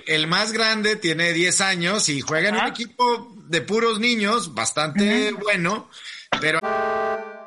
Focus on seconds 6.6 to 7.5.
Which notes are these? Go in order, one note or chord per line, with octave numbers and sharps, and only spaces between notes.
G#3 A3 G4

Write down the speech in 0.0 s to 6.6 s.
el, más grande tiene 10 años y juega en un equipo de puros niños, bastante bueno pero